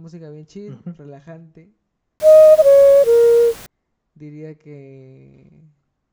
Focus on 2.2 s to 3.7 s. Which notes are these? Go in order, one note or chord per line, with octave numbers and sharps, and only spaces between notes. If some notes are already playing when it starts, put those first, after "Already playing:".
D#5
D#5
C#5
A#4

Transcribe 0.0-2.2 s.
música bien chill, relajante.